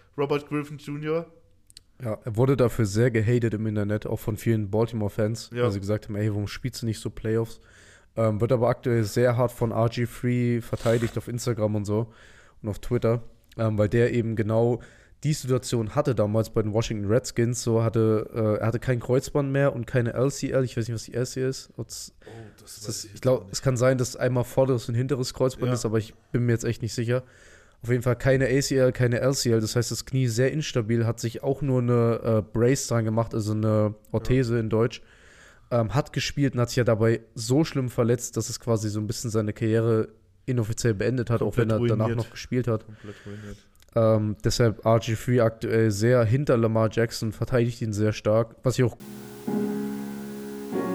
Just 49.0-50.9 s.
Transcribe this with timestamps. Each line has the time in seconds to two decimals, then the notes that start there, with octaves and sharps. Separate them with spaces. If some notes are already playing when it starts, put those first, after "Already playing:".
Already playing: C#2 B2 G#3
49.47 C#2 C#3 G#3
50.71 A#2 F#3 A#3 C#4 F#4